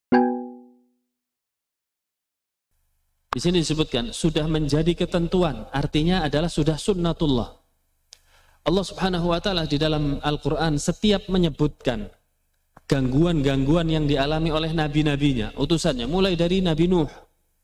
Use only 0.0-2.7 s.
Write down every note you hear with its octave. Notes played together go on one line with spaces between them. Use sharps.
B3 F#4 B4 G5 G#5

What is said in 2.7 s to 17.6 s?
Di sini disebutkan sudah menjadi ketentuan, artinya adalah sudah sunnatullah. Allah Subhanahu wa taala di dalam Al-Qur'an setiap menyebutkan gangguan-gangguan yang dialami oleh nabi-nabinya, utusannya mulai dari Nabi Nuh.